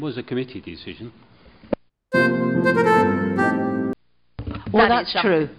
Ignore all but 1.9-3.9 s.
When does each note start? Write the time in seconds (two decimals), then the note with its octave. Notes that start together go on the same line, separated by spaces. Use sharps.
2.13 C3 F3 A#3 F4 C5
2.54 A2 F3 A3
2.65 C5
2.76 A#4
2.85 A4
2.96 G2 F3 C4
3.38 A2 G3 C4 D#4 G4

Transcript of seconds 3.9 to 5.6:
well, That that's true.